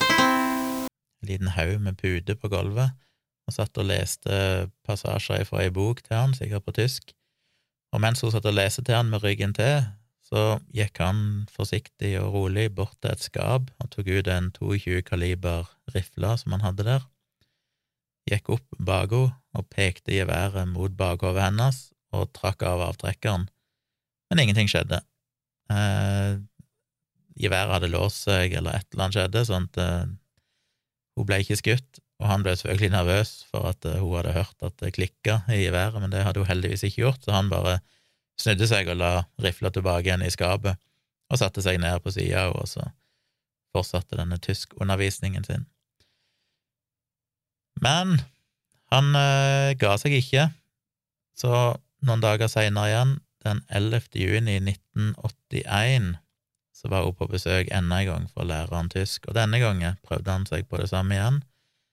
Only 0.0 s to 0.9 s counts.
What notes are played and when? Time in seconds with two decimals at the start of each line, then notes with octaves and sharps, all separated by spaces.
0.01 C5
0.10 E4
0.18 C4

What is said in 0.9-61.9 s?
liten haug med puter på gulvet, og satt og leste passasjer fra ei bok til han, sikkert på tysk. Og mens hun satt og leste til han med ryggen til, så gikk han forsiktig og rolig bort til et skap og tok ut en 22 kaliber rifle som han hadde der, gikk opp bak henne og pekte geværet mot bakhodet hennes og trakk av avtrekkeren, men ingenting skjedde. Eh, hadde låst seg, eller et eller annet skjedde, sånn at eh, hun ble ikke skutt, og han ble selvfølgelig nervøs for at eh, hun hadde hørt at det klikka i været, men det hadde hun heldigvis ikke gjort, så han bare snudde seg og la rifla tilbake igjen i skapet, og satte seg ned på sida, og så fortsatte denne tyskundervisningen sin. Men han øh, ga seg ikke, så noen dager seinere igjen, den 11. juni 1981, så var hun på besøk enda en gang for å lære han tysk, og denne gangen prøvde han seg på det samme igjen.